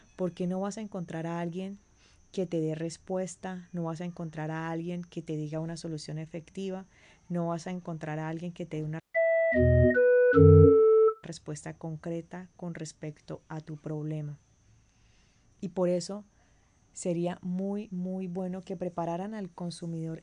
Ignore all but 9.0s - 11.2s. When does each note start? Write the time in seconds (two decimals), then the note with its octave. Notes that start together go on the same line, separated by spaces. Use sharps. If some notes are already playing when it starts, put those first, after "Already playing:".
9.15 E5
9.54 E2 B2 D#5
9.95 B4
10.35 F#2 D#3 A4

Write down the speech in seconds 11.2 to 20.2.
respuesta concreta con respecto a tu problema. Y por eso sería muy, muy bueno que prepararan al consumidor